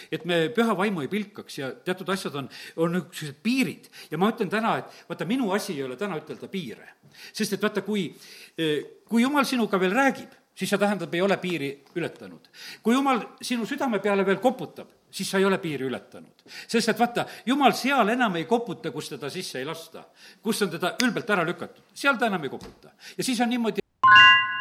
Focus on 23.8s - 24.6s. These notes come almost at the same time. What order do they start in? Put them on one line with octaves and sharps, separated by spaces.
C6 F#6 G#6 F7 B6